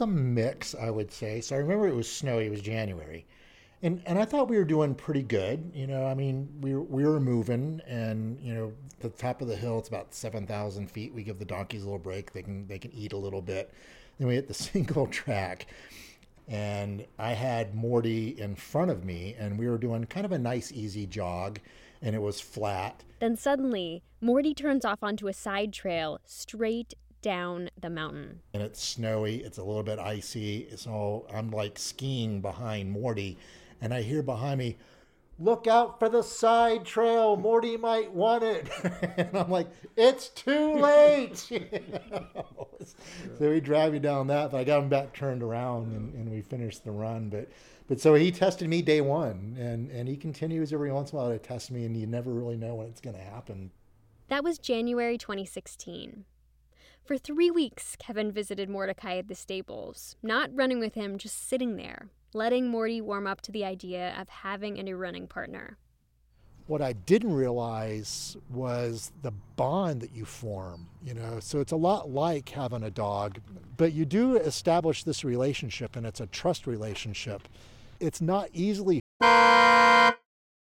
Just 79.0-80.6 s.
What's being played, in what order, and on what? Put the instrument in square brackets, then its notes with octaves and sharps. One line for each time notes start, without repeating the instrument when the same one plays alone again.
[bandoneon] A#3 A#4 B4 C6 F#6 G6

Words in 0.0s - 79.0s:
a mix, I would say. So I remember it was snowy. It was January, and and I thought we were doing pretty good. You know, I mean, we were, we were moving, and you know, the top of the hill. It's about seven thousand feet. We give the donkeys a little break. They can they can eat a little bit. Then we hit the single track and I had Morty in front of me, and we were doing kind of a nice, easy jog, and it was flat. Then suddenly, Morty turns off onto a side trail straight down the mountain. And it's snowy, it's a little bit icy, so I'm like skiing behind Morty, and I hear behind me, look out for the side trail. Morty might want it. and I'm like, it's too late. so he drive me down that, but I got him back turned around and, and, we finished the run. But but so he tested me day one and, and he continues every once in a while to test me and you never really know when it's gonna happen. That was January 2016. For three weeks, Kevin visited Mordecai at the stables, not running with him, just sitting there, letting Morty warm up to the idea of having a new running partner. What I didn't realize was the bond that you form, you know. So it's a lot like having a dog, but you do establish this relationship and it's a trust relationship. It's not easily